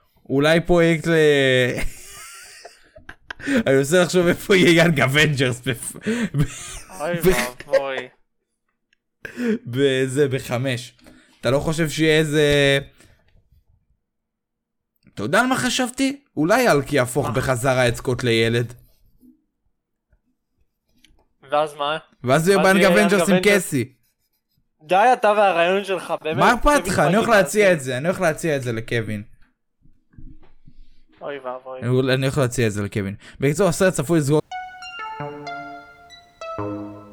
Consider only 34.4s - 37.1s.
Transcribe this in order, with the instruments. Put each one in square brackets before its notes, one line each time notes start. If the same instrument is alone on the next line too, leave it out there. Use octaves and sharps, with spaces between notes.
[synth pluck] F#5
F6
A4
D3
F5
B6
E5
G#2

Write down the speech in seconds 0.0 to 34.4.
אולי פרויקט ל... אני מנסה לחשוב איפה יהיה יאנג אבנג'רס אוי ואבוי. בזה בחמש. אתה לא חושב שיהיה איזה... אתה יודע על מה חשבתי? אולי אלקי יהפוך בחזרה את סקוט לילד. ואז מה? ואז הוא יהיה יהיה Avengers עם. קסי. די אתה והרעיון שלך, באמת. מה אכפת לך? אני הולך להציע. את זה, אני הולך להציע את זה לקווין. אוי ואבוי. אני אני הולך להציע את זה לקווין. בקיצור הסרט צפוי לסגור